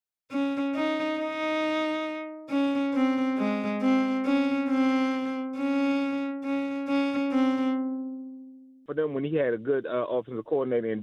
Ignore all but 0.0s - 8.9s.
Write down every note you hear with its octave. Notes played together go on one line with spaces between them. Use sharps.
C#4
D#4
D#4
C#4
C4
G#3
C4
C#4
C4
C#4
C#4
C#4
C4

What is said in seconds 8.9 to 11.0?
for them when he had a good uh, offensive coordinator in